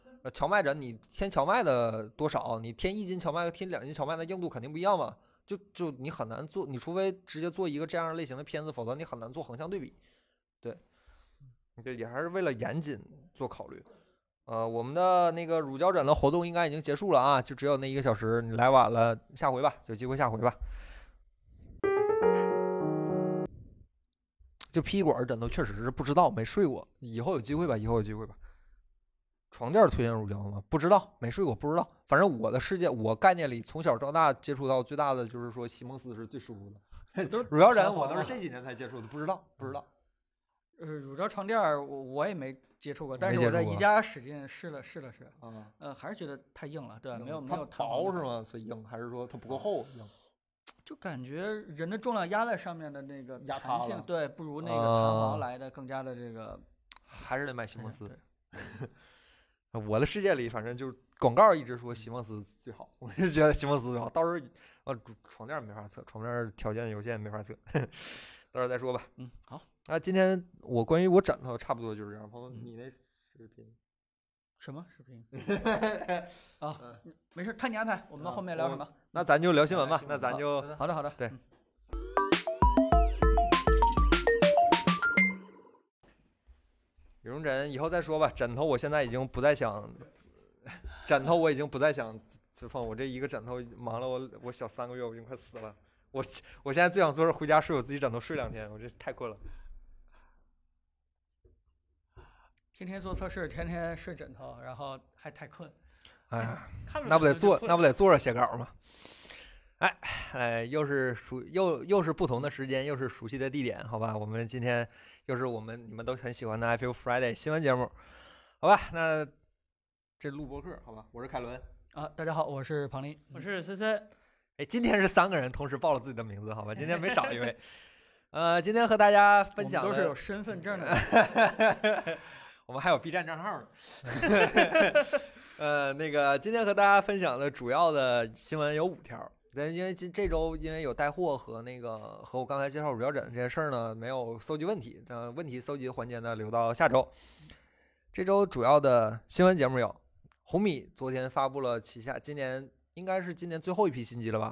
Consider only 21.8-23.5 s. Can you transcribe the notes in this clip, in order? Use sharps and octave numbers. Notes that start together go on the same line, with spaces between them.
G4
G#4
A4
F#3 G#4 A#4
F#3
D#3
F#3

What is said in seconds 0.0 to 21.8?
呃荞麦枕，你添荞麦的多少？你添一斤荞麦和添两斤荞麦的硬度肯定不一样嘛？就就你很难做，你除非直接做一个这样类型的片子，否则你很难做横向对比。对，对，也还是为了严谨做考虑。呃，我们的那个乳胶枕的活动应该已经结束了啊，就只有那一个小时，你来晚了，下回吧，有机会下回吧。